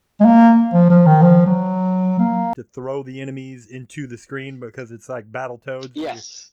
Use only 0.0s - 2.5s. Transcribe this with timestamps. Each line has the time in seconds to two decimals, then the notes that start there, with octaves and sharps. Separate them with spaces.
0.20 G#3
0.25 A#3
0.73 F3
0.90 F3
1.06 D#3
1.22 F3
1.46 F#3
2.19 A#3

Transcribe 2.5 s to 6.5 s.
to throw the enemies into the screen because it's like Battletoads? Yes.